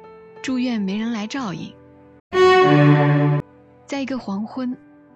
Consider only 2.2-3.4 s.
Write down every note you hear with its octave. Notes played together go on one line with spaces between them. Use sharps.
F#4
D3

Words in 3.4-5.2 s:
在一个黄昏，